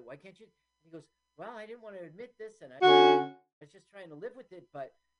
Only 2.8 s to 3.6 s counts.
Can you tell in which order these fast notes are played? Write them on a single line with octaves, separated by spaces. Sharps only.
F#4 D3 C#4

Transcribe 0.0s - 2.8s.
Why can't you?" And he goes, "Well, I didn't want to admit this, and I